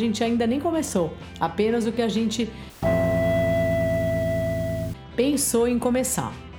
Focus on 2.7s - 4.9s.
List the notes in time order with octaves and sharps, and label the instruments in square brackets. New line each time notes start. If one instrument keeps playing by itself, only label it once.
[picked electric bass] A1 F2 [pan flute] E5